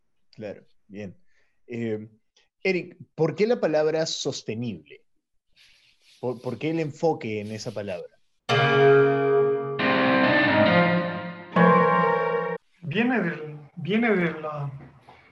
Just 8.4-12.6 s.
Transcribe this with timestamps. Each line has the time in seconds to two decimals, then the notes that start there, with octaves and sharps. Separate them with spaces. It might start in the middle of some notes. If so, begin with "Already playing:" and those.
8.49 C#3 A#3
9.79 C2 C3
10.23 D4 D#4
10.48 G#2
10.66 F3
11.56 E3 F3 A#4 C5 C#5 C6